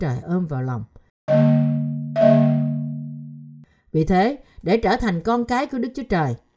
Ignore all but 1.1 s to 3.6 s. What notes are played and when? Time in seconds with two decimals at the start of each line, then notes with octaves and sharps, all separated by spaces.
1.28 D3 G3 A#3 D#5
2.16 E5
2.21 D3 G3 A#3 D#5